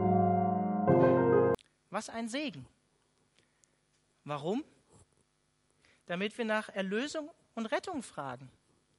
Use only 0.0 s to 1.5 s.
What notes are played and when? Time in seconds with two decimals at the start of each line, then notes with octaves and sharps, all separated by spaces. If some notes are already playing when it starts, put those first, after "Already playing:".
Already playing: G#2 F#3 F5
0.87 C3 F3 G#3 C5
1.03 C5
1.17 A#4
1.32 G#4